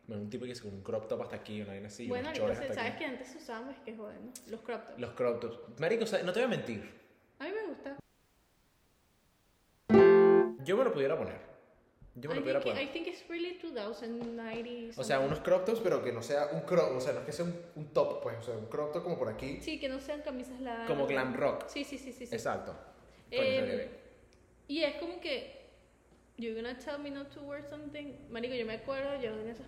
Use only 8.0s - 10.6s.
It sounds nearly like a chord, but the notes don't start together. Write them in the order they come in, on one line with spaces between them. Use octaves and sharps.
A3 G4 F3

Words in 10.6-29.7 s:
Yo me lo pudiera poner. Yo me I lo pudiera think, poner. I think it's really 2090 O sea, unos crop tops, pero que no sea un crop, o sea, no es que sea un, un top, pues, o sea, un crop top como por aquí. Sí, que no sean camisas largas. Como glam rock. Sí, sí, sí, sí. sí. Exacto. Eh. Y es como que you're gonna tell me not to wear something marico yo me acuerdo yo en esas